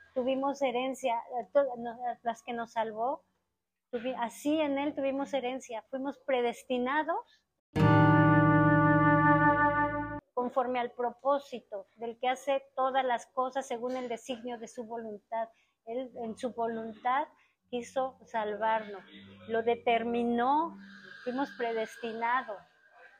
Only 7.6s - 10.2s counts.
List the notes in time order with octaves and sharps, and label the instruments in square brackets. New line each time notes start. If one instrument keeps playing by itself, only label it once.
[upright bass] A1 F#3 [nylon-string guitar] D#3 [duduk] D4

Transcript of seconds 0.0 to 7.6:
tuvimos herencia, las que nos salvó, así en él tuvimos herencia, fuimos predestinados